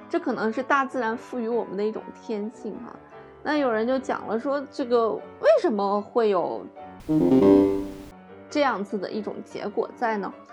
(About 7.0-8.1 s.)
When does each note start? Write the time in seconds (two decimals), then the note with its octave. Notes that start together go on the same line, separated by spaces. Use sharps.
7.09 D#3
7.20 F2
7.31 C3
7.42 G2